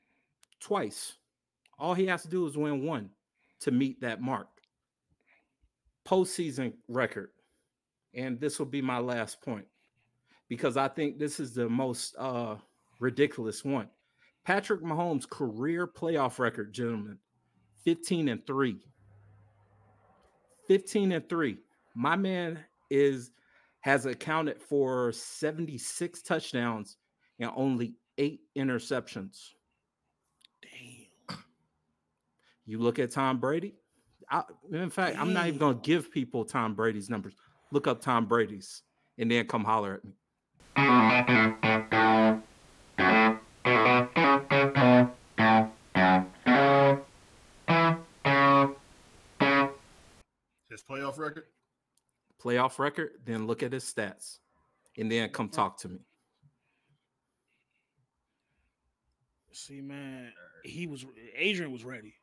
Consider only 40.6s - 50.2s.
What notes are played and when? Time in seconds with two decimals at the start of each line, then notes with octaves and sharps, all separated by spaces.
40.78 C#3
40.88 B2
40.99 A2
41.09 B2
41.29 B2
41.35 A2
41.64 A2
41.93 A2
43.00 F#2
43.09 A2
43.67 B2
43.76 A2
43.85 B2
44.17 E3
44.24 C#3
44.52 C#3
44.77 C#3
44.82 B2
45.39 A2
45.96 F#2
46.47 B2
46.55 C#3
47.70 E3
48.26 C#3
49.42 C#3